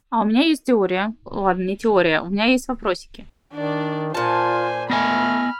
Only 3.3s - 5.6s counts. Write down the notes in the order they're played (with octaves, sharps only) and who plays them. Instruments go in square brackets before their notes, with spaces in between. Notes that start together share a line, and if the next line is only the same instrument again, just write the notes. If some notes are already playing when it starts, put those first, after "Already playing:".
[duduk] D#3 [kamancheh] D4 D5
[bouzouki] A#2 A5 [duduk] F4 [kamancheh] C5 G#5
[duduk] A3 [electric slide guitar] B3 D#5 G#5 [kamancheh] B5 F6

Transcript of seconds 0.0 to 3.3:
А у меня есть теория. Ладно, не теория. У меня есть вопросики.